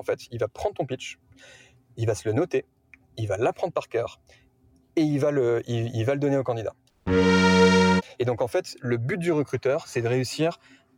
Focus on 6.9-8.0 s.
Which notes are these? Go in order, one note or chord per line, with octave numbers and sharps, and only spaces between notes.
F#2 A#4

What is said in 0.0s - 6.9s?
en fait. Il va prendre ton pitch, il va se le noter, il va l'apprendre par cœur et il va le il, va le donner au candidat.